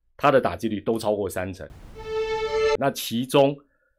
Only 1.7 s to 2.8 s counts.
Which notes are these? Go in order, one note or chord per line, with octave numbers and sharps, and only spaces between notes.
A4
A4 D5 E6 C7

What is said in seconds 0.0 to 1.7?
他的打击率都超过三成。